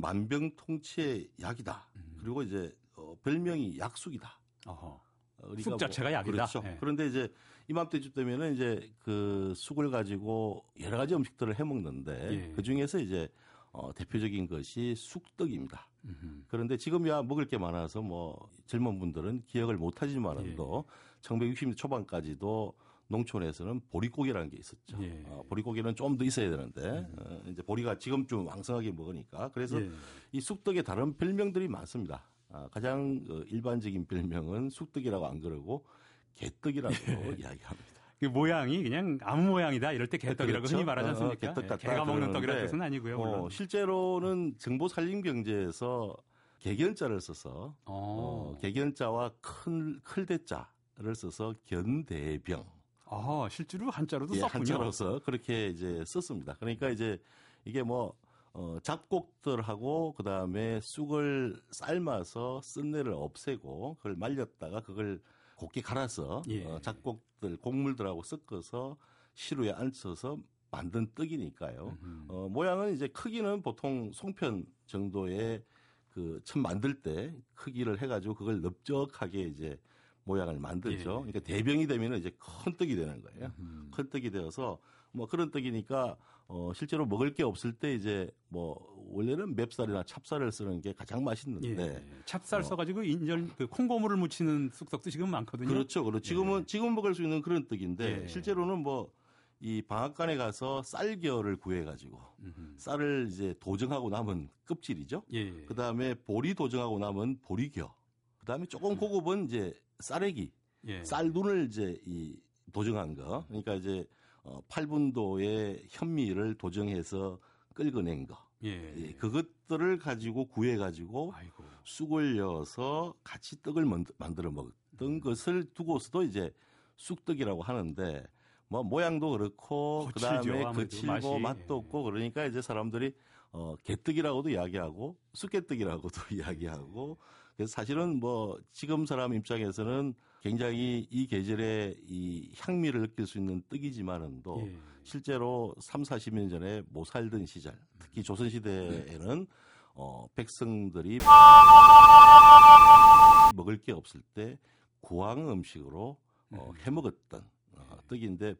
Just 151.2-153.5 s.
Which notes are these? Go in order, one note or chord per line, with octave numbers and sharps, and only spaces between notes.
A5 D6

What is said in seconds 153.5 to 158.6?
먹을 게 없을 때 구황 음식으로 어 음. 해 먹었던 어, 떡인데